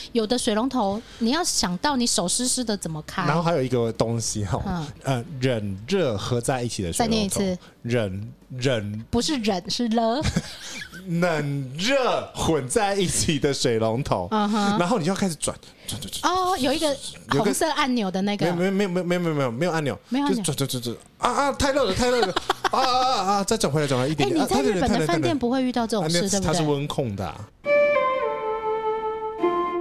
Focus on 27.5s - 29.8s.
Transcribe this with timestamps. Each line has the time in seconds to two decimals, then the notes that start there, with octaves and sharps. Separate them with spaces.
27.66 D5
27.95 C5
28.24 A4
29.40 F4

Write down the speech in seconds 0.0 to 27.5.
有的水龙头你要想到你手湿湿的怎么开？然后还有一个东西哈，嗯，呃，冷热合在一起的水龙头。再念一次，冷冷不是忍是了。冷热混在一起的水龙头，然后你就要开始转转转转。哦，有一个红色按钮的那个，没有没有没有没有没有没有没有按钮，没有按钮，转转转转啊啊！太热了太热了啊啊啊！再转回来转回来一点。哎，你在日本的饭店不会遇到这种事，对不对？它是温控的，